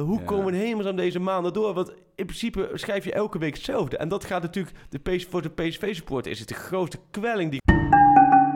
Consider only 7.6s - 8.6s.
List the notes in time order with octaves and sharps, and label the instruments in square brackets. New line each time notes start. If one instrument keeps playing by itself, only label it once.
[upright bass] D3 [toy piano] E4
[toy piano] D4
C#4
C#4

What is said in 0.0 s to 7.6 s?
Hoe Ja. komen we helemaal aan deze maanden door? Want in principe schrijf je elke week hetzelfde. En dat gaat natuurlijk, de PS, voor de PSV-supporter is het de grootste kwelling die